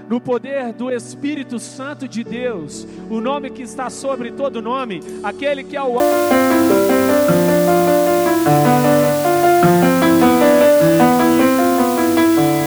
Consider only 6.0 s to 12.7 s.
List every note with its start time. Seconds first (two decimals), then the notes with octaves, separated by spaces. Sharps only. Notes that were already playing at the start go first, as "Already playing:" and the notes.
Already playing: D4 F4
6.11 F4
6.31 C4
6.50 E4
6.70 G3
6.89 C4
7.09 D4
7.28 F3
7.48 D4
7.68 F4
7.87 D4
8.07 F4
8.26 E4
8.46 D3
8.65 B3
8.84 D4
9.04 D4
9.24 F4
9.43 F4
9.63 F3
9.82 C4
10.02 E4
10.21 B3
10.41 D4
10.61 D4
10.80 E3
11.00 B3
11.19 E4
11.39 C4
11.58 F4
11.78 B3
11.97 E4
12.17 E4
12.37 D3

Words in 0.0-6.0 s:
no poder do Espírito Santo de Deus, o nome que está sobre todo nome, aquele que é o